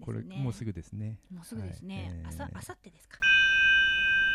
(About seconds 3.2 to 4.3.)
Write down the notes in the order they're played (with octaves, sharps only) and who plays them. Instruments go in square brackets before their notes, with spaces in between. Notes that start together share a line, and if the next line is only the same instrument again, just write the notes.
[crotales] G6 D#7 E7 F#7